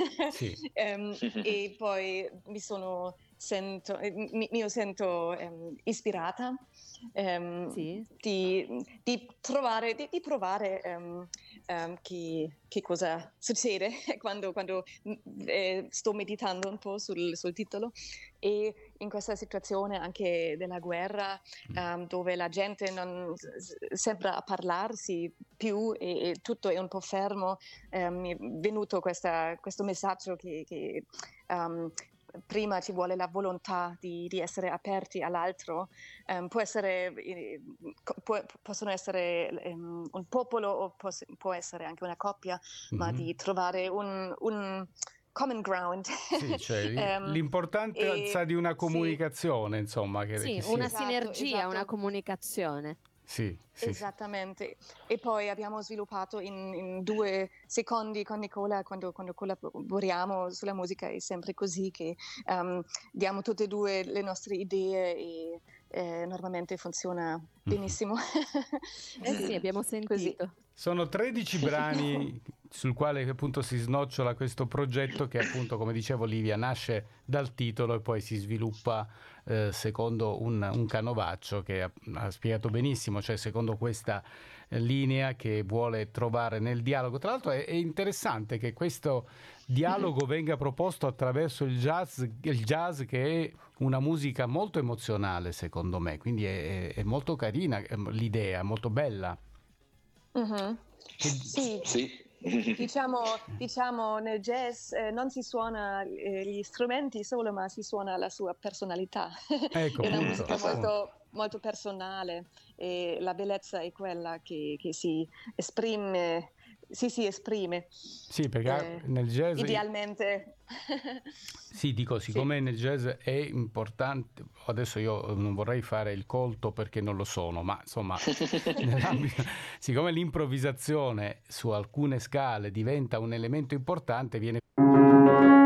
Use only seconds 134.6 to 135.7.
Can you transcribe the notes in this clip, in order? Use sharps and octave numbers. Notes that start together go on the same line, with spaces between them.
C#3
C#3
C#3
C#4
C#4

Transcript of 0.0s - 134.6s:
Sì. e poi mi sono sento, mi, mi sento ispirata um, sì. di, di, trovare, di, di provare um, che, che, cosa succede quando, quando eh, sto meditando un po' sul, sul, titolo e in questa situazione anche della guerra mm. dove la gente non sembra parlarsi più e, e, tutto è un po' fermo mi è venuto questa, questo messaggio che, che prima ci vuole la volontà di, di essere aperti all'altro, um, può essere, eh, può, possono essere um, un popolo o può, può, essere anche una coppia, mm-hmm. ma di trovare un, un common ground. Sì, cioè, um, l'importanza e, di una comunicazione, sì. insomma. Che, sì, che una esatto, sinergia, esatto. una comunicazione. Sì, sì, Esattamente. E poi abbiamo sviluppato in, in due secondi con Nicola, quando, quando, collaboriamo sulla musica, è sempre così che um, diamo tutte e due le nostre idee e eh, normalmente funziona. Benissimo. eh sì, abbiamo sentito. Così. Sono 13 brani sul quale appunto si snocciola questo progetto che appunto, come diceva Olivia, nasce dal titolo e poi si sviluppa eh, secondo un, un, canovaccio che ha, ha, spiegato benissimo, cioè secondo questa eh, linea che vuole trovare nel dialogo. Tra l'altro è, è interessante che questo dialogo venga proposto attraverso il jazz, il jazz, che è una musica molto emozionale secondo me, quindi è, è molto carina l'idea, molto bella. Uh-huh. Sì. sì. Diciamo, diciamo, nel jazz eh, non si suona eh, gli strumenti solo, ma si suona la sua personalità. Ecco, è una musica molto, molto, personale e la bellezza è quella che, che si esprime, si, si esprime. Sì, perché eh, nel jazz... Idealmente sì, dico, siccome sì. nel jazz è importante, adesso io non vorrei fare il colto perché non lo sono, ma insomma, siccome l'improvvisazione su alcune scale diventa un elemento importante, viene